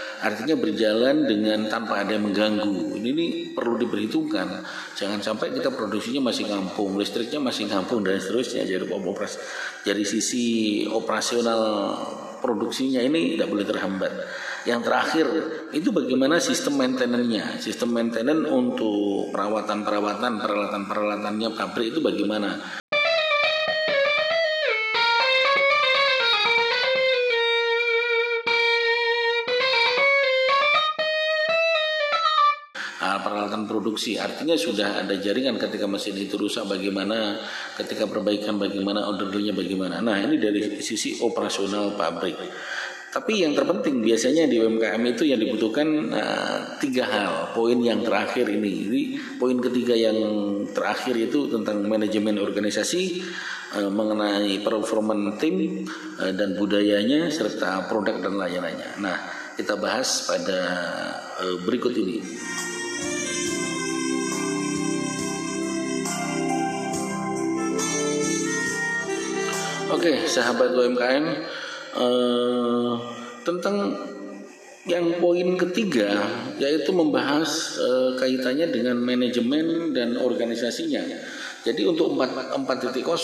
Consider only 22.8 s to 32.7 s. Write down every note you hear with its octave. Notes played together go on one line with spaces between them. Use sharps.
D5
E5
D#5
D5
D#5
D#5
D5
C#5
D5
D#5
E5
D#5
A4
A#4
C5
C#5
C#5
D5
C5
C#5
C5
A#4
G#4
A#4
A#4
B4
C5
C5
B4
A#4
A#4
B4
C5
A#4
B4
C#5
C5
C#5
D5
D#5
D#5
E5
D#5
D5
E5
D#5
D5